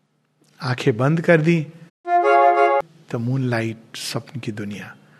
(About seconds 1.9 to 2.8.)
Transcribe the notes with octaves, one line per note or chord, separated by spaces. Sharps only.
F4
G#4 C#5 F5
F4
G#4 C#5 F5